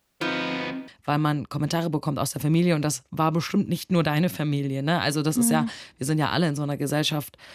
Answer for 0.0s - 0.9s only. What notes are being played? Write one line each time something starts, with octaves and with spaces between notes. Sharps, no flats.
D2 F3 B3 C4 D#4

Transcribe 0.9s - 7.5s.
weil man Kommentare bekommt aus der Familie und das war bestimmt nicht nur deine Familie. Ne? Also das mhm. ist ja, mhm. wir sind ja alle in so einer Gesellschaft